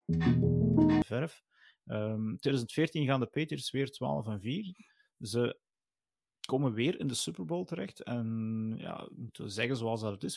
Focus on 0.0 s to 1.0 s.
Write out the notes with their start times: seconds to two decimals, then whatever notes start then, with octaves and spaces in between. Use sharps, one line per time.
0.09 E2
0.26 B2
0.42 E2
0.61 A3
0.77 D#4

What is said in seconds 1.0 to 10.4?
verf. Ehm 2014 gaan de Patriots weer 12 en 4. Ze komen weer in de Super Bowl terecht. En ja, moeten zeggen zoals dat het is.